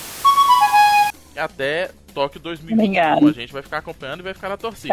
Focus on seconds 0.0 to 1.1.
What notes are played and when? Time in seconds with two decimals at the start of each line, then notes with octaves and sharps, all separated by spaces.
0.25 C#6
0.37 C#6
0.49 B5
0.61 G#5
0.73 G#5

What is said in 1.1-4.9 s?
até Tóquio 2021. A gente vai ficar acompanhando e vai ficar na torcida.